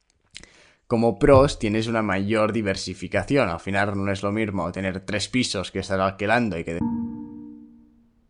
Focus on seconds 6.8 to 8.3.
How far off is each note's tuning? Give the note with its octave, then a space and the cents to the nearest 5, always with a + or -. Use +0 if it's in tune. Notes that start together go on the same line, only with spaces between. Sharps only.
A#3 +0 D4 +10